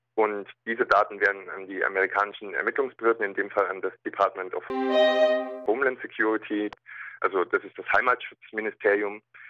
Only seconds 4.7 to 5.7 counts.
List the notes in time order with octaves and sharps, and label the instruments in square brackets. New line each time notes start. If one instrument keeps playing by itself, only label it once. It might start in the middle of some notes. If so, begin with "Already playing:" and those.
Already playing: [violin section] C4 G4
D#5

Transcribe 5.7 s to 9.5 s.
Homeland Security, also das ist das Heimatschutzministerium,